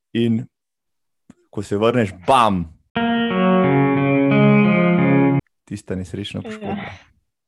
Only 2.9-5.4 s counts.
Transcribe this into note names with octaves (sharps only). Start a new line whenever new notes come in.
A#3
F#3
C#3
C#3
G#3
F3
C#3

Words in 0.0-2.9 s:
in ko se vrneš, bam,